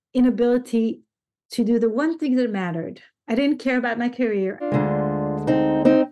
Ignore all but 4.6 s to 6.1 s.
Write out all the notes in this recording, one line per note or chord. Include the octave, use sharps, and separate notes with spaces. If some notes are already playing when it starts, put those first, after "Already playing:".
Already playing: D4 F4
D2 D3 G#3
C4 D#4
C4 D#4